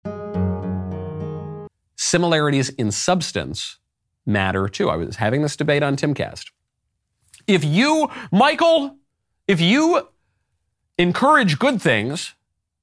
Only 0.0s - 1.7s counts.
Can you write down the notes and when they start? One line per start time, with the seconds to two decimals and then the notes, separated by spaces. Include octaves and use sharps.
0.05 G#3
0.34 F#2
0.62 F#2
0.91 D#3
1.20 G#3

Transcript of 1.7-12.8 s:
similarities in substance matter too. I was having this debate on Timcast. If you, Michael, if you encourage good things